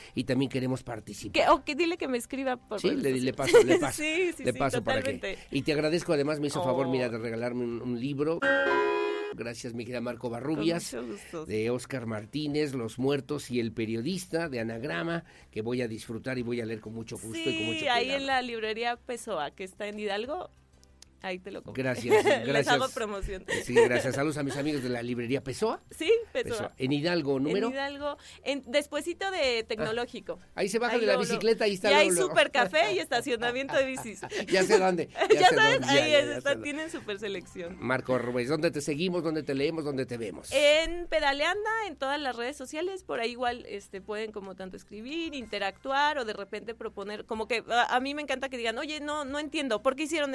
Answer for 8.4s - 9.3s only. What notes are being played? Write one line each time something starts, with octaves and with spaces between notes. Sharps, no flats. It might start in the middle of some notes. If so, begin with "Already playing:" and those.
C#4 F6 G6 A#6
F4 G#4 B5